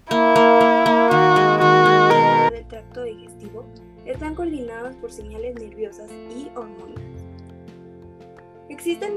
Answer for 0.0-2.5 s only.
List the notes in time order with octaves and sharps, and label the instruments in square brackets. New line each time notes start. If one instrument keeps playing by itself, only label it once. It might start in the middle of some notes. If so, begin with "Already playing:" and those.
[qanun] A#3 [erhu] E4
[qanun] A#3
A#3
A#3
[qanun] D#3 [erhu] F#4
[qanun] G#3
[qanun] D#3 [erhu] F#4
[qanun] G#3
[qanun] B2 [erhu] A#4